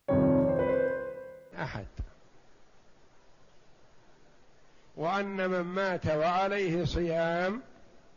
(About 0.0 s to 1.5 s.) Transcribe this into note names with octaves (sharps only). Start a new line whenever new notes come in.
F2 C3 D#3 G3 C#5
C5
B4
C5